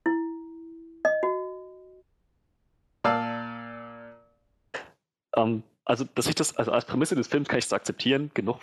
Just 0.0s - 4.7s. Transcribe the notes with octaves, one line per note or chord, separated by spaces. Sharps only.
E4
D#5
F#4
A#2 D5 F5 A5 E6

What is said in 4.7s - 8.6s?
ähm, also, dass ich das, also als Prämisse des Films kann ich es akzeptieren, genug